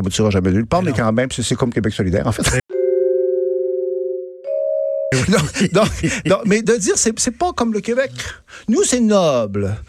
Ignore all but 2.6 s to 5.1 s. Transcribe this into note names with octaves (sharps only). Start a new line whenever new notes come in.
F#4 G4 C5
C#5 D#5